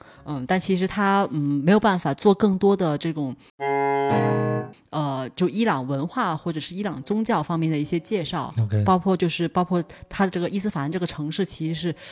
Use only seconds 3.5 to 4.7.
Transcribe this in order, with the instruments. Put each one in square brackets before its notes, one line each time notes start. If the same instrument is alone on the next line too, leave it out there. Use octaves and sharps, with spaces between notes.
[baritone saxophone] C#3
[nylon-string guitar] B2 D#3 G#3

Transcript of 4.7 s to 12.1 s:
呃，就伊朗文化或者是伊朗宗教方面的一些介绍包括就是包括他的这个伊斯法罕这个城市其实是